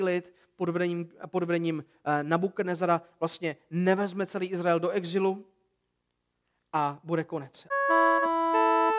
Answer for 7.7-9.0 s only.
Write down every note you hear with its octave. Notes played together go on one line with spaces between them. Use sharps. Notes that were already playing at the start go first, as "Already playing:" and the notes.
Already playing: C#5
E4
E4
A4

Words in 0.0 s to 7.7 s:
lid pod vedením, pod vedením eh, Nabukadnezara vlastně nevezme celý Izrael do exilu a bude konec.